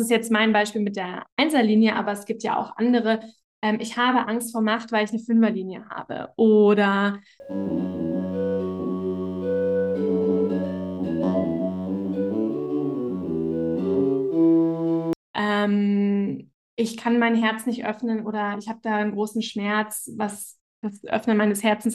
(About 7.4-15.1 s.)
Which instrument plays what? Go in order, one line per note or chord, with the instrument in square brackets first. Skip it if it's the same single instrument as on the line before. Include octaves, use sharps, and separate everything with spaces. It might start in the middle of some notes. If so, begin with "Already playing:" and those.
Already playing: [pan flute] C#5
[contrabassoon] G2
E2
[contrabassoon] F#2 [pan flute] C#5
[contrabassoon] E2
F#2
[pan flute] B4
F#4
[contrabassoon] E2
F#2
[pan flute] B4
[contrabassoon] G2 [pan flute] A4
[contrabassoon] F#2
G2
F#2
G2
[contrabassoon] F#2 [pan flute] C#5
[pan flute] D5
[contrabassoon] F#2
[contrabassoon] E2 [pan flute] C#5
[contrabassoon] F#2 [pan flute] D5
[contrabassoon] F#2 [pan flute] E5
[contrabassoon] E2
F#2
G2
F#2
[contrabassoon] G2 [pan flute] B4
[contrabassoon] A2 [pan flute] A4
[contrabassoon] D3 [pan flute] F#4
[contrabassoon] D3
C#3
B2
F#2
[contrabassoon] E2 [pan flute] G4
[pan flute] B4
[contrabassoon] F#2 [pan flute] G4
[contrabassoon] C#3
[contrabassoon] E3 [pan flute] E4
[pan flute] E4